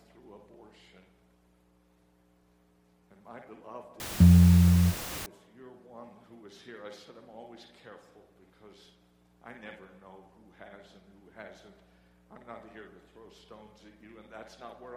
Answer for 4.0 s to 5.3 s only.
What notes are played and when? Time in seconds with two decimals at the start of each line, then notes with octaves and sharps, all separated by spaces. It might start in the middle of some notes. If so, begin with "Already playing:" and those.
4.20 F2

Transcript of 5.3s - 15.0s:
if you're one who is here, I said I'm always careful because I never know who has and who hasn't. I'm not here to throw stones at you, and that's not where